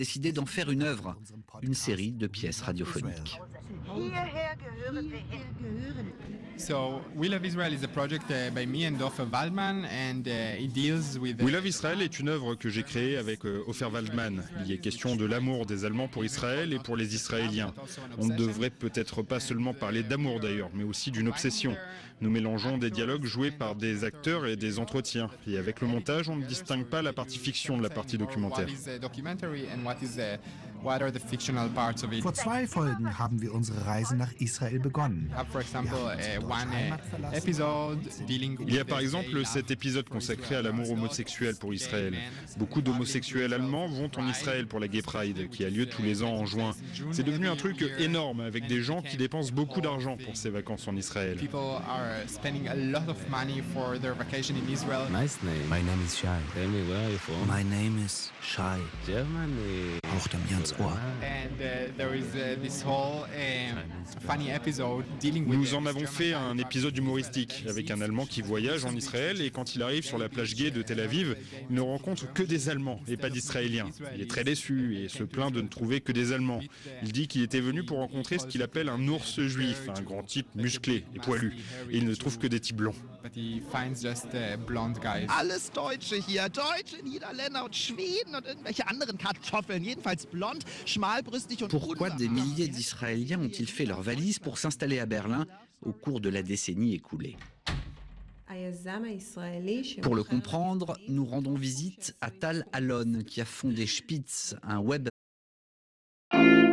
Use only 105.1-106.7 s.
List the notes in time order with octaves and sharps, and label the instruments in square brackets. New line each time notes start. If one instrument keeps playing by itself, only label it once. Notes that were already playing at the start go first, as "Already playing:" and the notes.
[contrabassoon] A1 [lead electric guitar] F4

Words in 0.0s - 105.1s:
décidé d'en faire une œuvre, une série de pièces radiophoniques. We Love Israel est une œuvre que j'ai créée avec uh, Ofer Waldman. Il y est question de l'amour des Allemands pour Israël et pour les Israéliens. On ne devrait peut-être pas seulement parler d'amour d'ailleurs, mais aussi d'une obsession. Nous mélangeons des dialogues joués par des acteurs et des entretiens. Et avec le montage, on ne distingue pas la partie fiction de la partie documentaire. Vor zwei Folgen haben wir unsere Reise nach Israel begonnen. Il y a par exemple cet épisode consacré à l'amour homosexuel pour Israël. Beaucoup d'homosexuels allemands vont en Israël pour la Gay Pride, qui a lieu tous les ans en juin. C'est devenu un truc énorme, avec des gens qui dépensent beaucoup d'argent pour ces vacances en Israël. Nice name. My name is Shai. Tell me where are you from? My name is Shai. Germany. Auch dem Ohr. And uh, there is uh, this whole uh, funny episode dealing with Nous en avons fait un épisode humoristique avec un Allemand qui voyage en Israël et quand il arrive sur la plage gay de Tel Aviv, il ne rencontre que des Allemands et pas d'Israéliens. Il est très déçu et se plaint de ne trouver que des Allemands. Il dit qu'il était venu pour rencontrer ce qu'il appelle un ours juif, un grand type musclé et poilu. Et il ne trouve que des types blonds. Alles Deutsche hier, Deutsche, Niederländer und Schweden und irgendwelche anderen Kartoffeln, jedenfalls blond, schmalbrüstig Pourquoi des milliers d'Israéliens ont-ils fait leurs valises pour s'installer à Berlin au cours de la décennie écoulée? Pour le comprendre, nous rendons visite à Tal Alon, qui a fondé Spitz, un web